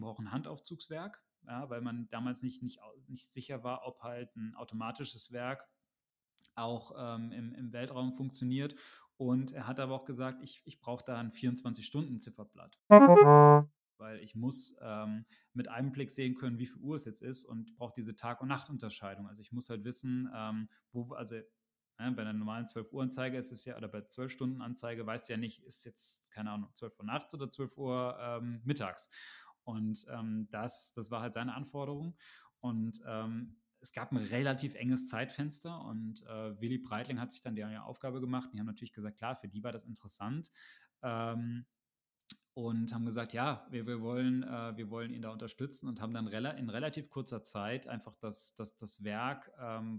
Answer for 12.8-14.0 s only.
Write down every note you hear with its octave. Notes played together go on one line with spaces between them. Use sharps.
G#3
C#4
F3
G#4
D3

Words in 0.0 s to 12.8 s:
brauchen ein Handaufzugswerk ja, weil man damals nicht, nicht, nicht sicher war, ob halt ein automatisches Werk auch ähm, im, im, Weltraum funktioniert. Und er hat aber auch gesagt, ich, ich brauche da ein 24-Stunden-Zifferblatt,